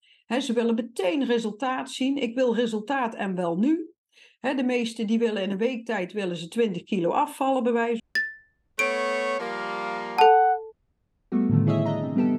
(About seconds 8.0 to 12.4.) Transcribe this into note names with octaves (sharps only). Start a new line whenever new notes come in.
A6
A3 B3 C#5 D7
F3 G3 A#3
A4 F#5 A5
G3 A3 B3 F#4
A2 D3 D#3 F3 A3
E4 G#4 C#5 D#5 E5
D4 D#5 A#5
C3
G3 B3 G4 A4